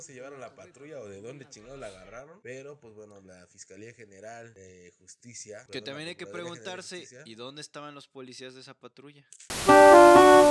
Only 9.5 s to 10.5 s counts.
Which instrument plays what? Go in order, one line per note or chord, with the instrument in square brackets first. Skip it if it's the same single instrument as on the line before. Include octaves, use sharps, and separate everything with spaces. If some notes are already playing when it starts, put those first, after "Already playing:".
[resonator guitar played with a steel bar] D4 [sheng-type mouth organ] G4
[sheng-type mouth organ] F4
[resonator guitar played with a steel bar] D4 [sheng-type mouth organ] F#4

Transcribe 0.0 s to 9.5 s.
se llevaron la patrulla o de dónde chingados la agarraron. Pero, pues bueno, la Fiscalía General de Justicia. Que perdón, también hay que preguntarse, ¿y dónde estaban los policías de esa patrulla?